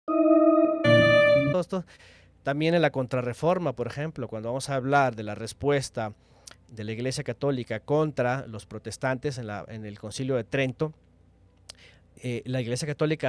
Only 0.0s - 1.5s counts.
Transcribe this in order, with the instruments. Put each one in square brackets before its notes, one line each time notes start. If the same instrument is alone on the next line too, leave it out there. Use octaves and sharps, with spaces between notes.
[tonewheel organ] D#4 E4 D#5
[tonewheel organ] A#2 D3 E3 [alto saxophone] D5
[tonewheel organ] D#5
C#3